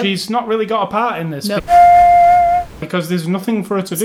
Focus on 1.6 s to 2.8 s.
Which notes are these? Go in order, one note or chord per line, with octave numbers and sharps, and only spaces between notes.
F5